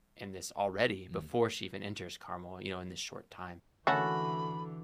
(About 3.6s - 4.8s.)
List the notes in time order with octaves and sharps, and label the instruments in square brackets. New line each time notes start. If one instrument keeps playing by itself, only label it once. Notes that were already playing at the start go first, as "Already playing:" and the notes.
[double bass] D3 E3 [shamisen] A3 C#4 [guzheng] F#4 A4 F#5 [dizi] B5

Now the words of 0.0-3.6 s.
in this already mm. before she even enters Carmel. You know, in this short time.